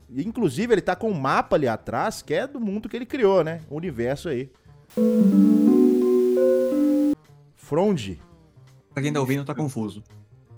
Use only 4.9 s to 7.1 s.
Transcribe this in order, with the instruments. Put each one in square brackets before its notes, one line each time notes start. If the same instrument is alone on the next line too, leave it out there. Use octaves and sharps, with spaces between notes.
[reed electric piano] A3 [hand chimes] B4
[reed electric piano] G3
[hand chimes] D4
[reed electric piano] A3
[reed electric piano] B3 [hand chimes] F#4
[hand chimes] F#4
C5
D4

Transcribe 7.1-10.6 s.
Frond. Pra quem tá ouvindo, tá confuso.